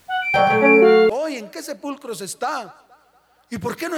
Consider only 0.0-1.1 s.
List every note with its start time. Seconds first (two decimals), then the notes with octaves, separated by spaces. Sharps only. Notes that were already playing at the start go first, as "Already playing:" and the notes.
0.08 F#5
0.21 D7
0.34 F#3 D5 G5
0.47 F#3 A3
0.61 C#4
0.82 F#4 F5